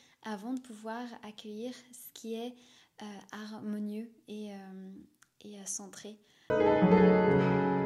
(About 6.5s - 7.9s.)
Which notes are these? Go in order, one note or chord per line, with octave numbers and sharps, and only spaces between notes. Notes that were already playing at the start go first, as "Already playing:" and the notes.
Already playing: C#3 A3 D#4 B4 D#5
G#4
A4
F#3
A4
G#4
C#3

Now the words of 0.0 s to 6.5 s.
avant de pouvoir accueillir ce qui est euh, harmonieux et, euh, et centré